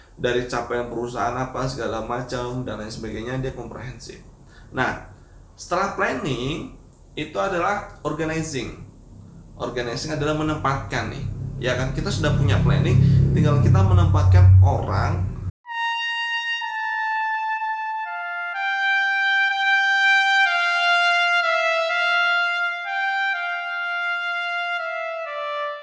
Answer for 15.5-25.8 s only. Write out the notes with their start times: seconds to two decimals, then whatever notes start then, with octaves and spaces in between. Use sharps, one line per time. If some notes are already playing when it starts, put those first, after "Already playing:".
15.67 A#5
16.63 A5
17.59 A5
18.06 F5
18.55 G5
19.50 G5
20.47 F5
21.43 E5
21.90 F5
22.87 G5
23.34 F5
24.79 E5
25.26 D5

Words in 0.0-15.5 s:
Dari capaian perusahaan apa segala macam dan lain sebagainya dia komprehensif. Nah setelah planning itu adalah organizing organizing adalah menempatkan nih. Ya kan kita sudah punya planning tinggal kita menempatkan orang